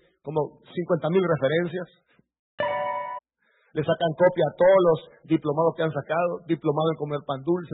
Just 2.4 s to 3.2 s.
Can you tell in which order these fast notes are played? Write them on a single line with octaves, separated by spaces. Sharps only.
D5 B5 A#5 F#5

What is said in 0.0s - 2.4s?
como 50 mil referencias?